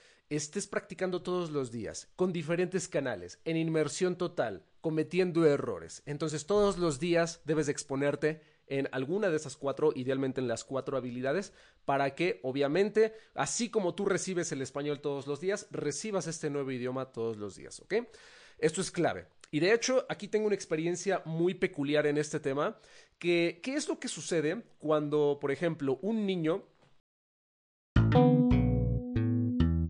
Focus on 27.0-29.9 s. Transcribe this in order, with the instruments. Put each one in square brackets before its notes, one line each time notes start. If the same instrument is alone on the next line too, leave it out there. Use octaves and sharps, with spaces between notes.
[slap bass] A1 A2
[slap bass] D3 E3 C4 [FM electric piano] B3
[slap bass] A#1 C#3
A2
E2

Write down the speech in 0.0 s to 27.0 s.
estés practicando todos los días, con diferentes canales, en inmersión total, cometiendo errores. Entonces todos los días debes exponerte en alguna de esas cuatro, idealmente en las cuatro habilidades, para que obviamente, así como tú recibes el español todos los días, recibas este nuevo idioma todos los días, ¿ok? Esto es clave. Y de hecho, aquí tengo una experiencia muy peculiar en este tema, que ¿qué es lo que sucede cuando, por ejemplo, un niño